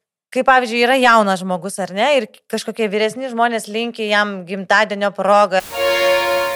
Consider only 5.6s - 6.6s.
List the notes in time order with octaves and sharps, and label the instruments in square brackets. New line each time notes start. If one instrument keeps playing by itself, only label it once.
[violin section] F4 A#4 C#5 F5